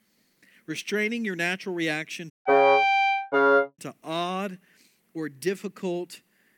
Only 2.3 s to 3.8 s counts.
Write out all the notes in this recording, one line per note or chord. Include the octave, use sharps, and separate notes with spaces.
C#3 G5
C#3 F5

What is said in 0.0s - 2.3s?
Restraining your natural reaction